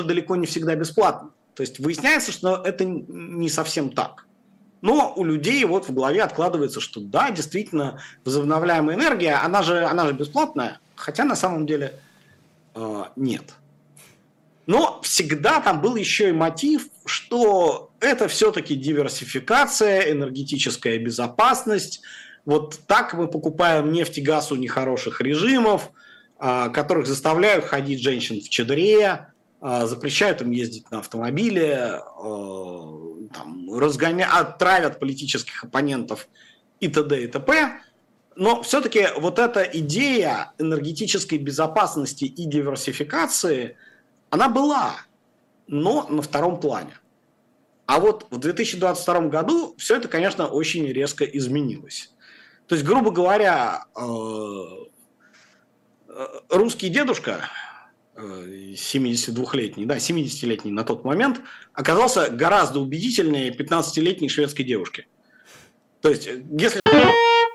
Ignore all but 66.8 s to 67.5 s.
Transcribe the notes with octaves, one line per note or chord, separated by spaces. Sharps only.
A4
D4
B3
F#4
A#4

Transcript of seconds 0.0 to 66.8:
далеко не всегда бесплатно. То есть выясняется, что это не совсем так. Но у людей вот в голове откладывается, что да, действительно, возобновляемая энергия, она же, она же бесплатная, хотя на самом деле э, нет. Но всегда там был еще и мотив, что это все-таки диверсификация, энергетическая безопасность. Вот так мы покупаем нефть и газ у нехороших режимов, э, которых заставляют ходить женщин в чадре, э, запрещают им ездить на автомобиле, э, там, разгоняют, травят политических оппонентов и т.д. и т.п. Но все-таки вот эта идея энергетической безопасности и диверсификации, она была, но на втором плане. А вот в 2022 году все это, конечно, очень резко изменилось. То есть, грубо говоря, э, э, русский дедушка, 72-летний, да, 70-летний на тот момент, оказался гораздо убедительнее 15-летней шведской девушки. То есть, если